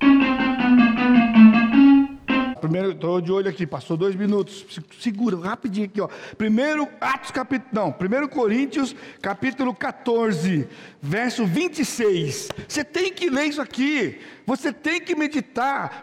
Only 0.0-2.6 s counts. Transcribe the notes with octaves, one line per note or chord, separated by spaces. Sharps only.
C#4
C4
C4
B3
A#3
B3
A#3
A3
A#3
C#4
C4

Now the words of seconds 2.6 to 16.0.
Primeiro, estou de olho aqui, passou dois minutos. Segura, rapidinho aqui, ó. Primeiro, Atos capítulo. Não, 1 Coríntios, capítulo 14, verso 26. Você tem que ler isso aqui. Você tem que meditar.